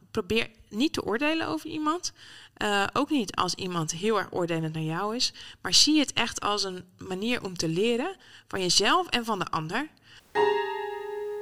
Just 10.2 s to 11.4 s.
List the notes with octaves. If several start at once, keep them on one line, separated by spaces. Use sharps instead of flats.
G4 G#4 A5 A#5 A#6